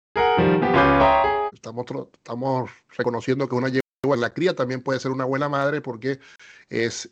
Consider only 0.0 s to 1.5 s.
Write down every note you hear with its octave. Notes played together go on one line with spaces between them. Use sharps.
G#4 A#4 F#5
D#3 F3 G3
F3 B3 G4
C#2 C#4 F4 B4 D6 G6
C#5 E5 G5 A#5 C6 D#6
G#4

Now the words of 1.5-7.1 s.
Estamos, estamos reconociendo que una en la cría también puede ser una buena madre porque es